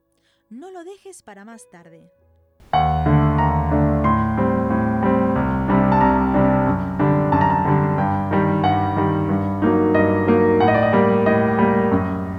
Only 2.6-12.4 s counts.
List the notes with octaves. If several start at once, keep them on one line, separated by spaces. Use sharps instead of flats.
D#2 F#5
D3 A3 D4
D#2 A#5
D3 A3 D4
A2 C6
G3 C4
A2
G3 C4
C2
C3 G3 D4
A5
C2 A#5
C3 G3 D4
F#2
D3 G3 D4
F#2 A5
A#5
A5
D3 G3 D4
G2 G5
D#3 G3
G2 F#5
D#3 G3
G2
F#3 A#3 D#4
G2 D#5
F#3 A#3 D#4
A2 F#5
D#5
D5
D#5
G3 A#3
A2 D#5
G3 A#3
F#2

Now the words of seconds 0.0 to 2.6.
No lo dejes para más tarde.